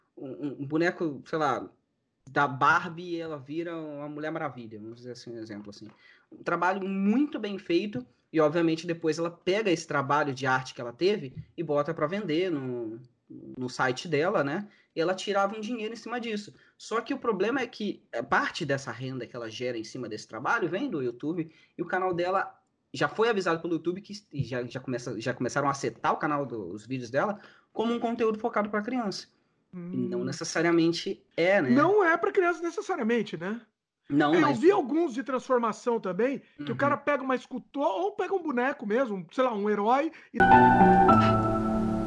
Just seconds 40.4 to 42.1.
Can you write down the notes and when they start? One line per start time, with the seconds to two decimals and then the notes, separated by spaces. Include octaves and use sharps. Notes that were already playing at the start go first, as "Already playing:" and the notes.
Already playing: B2 F#3 G5 F#6
40.51 B2 A5
40.80 F#3 G5
41.08 A2 E6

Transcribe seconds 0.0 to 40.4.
um- um boneco, sei lá, da Barbie e ela vira uma Mulher Maravilha, vamos dizer assim, um exemplo assim. Um trabalho muito bem feito e obviamente depois ela pega esse trabalho de arte que ela teve e bota para vender no, no site dela, né? E ela tirava um dinheiro em cima disso. Só que o problema é que é, parte dessa renda que ela gera em cima desse trabalho vem do YouTube e o canal dela já foi avisado pelo YouTube que já, já, começa, já começaram a setar o canal dos vídeos dela como um conteúdo focado para criança. E não necessariamente é, né? Hum. Não é pra criança necessariamente, né? não eu mas... vi alguns de transformação também, que Uhum. o cara pega uma escultura ou pega um boneco mesmo, sei lá, um herói, e